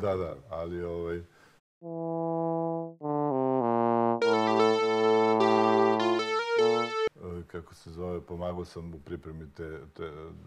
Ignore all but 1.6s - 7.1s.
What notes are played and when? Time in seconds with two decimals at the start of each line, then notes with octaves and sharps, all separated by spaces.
1.84 E3
3.02 D3
3.31 C3
3.61 A#2
4.22 A2 A#4
4.34 A4
4.47 G4
4.60 A4
4.81 A2
5.40 G4
5.99 F4
6.19 A4
6.39 A#4
6.59 A#2 A4